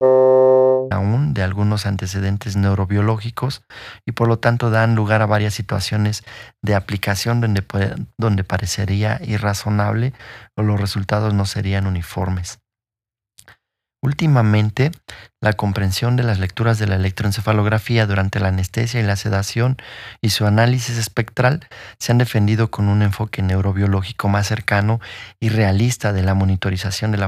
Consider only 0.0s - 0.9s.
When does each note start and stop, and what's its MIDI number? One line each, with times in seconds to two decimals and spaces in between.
0.02 0.86 48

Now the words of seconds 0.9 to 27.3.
aún de algunos antecedentes neurobiológicos y por lo tanto dan lugar a varias situaciones de aplicación donde, donde parecería irrazonable o los resultados no serían uniformes. Últimamente, la comprensión de las lecturas de la electroencefalografía durante la anestesia y la sedación y su análisis espectral se han defendido con un enfoque neurobiológico más cercano y realista de la monitorización de la